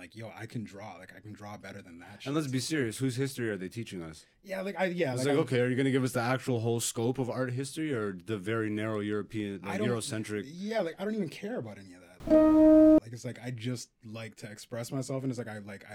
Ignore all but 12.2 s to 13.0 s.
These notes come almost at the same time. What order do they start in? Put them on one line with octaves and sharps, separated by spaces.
E4 D#4 D#5